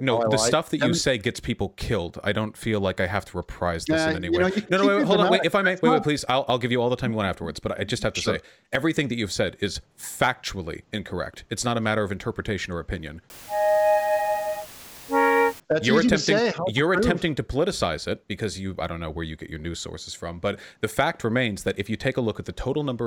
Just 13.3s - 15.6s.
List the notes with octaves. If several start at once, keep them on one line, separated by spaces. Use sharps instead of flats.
D#5 G#5
C#4 A#4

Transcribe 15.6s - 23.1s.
That's you're easy to attempting, say. To you're prove? attempting to politicize it because you, I don't know where you get your news sources from, but the fact remains that if you take a look at the total number